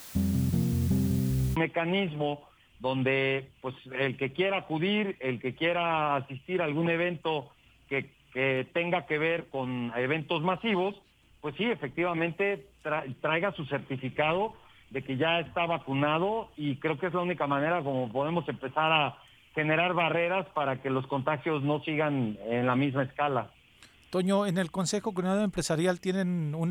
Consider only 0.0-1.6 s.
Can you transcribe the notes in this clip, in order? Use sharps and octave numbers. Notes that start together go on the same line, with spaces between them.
F2 G3 C4
C3
C3 F3 A#3
F2
C3 G3 C4
C3
C2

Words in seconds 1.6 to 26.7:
mecanismo donde pues el que quiera acudir, el que quiera asistir a algún evento que, que tenga que ver con eventos masivos, pues sí, efectivamente traiga su certificado de que ya está vacunado y creo que es la única manera como podemos empezar a generar barreras para que los contagios no sigan en la misma escala. Toño, en el Consejo Coordinador Empresarial tienen un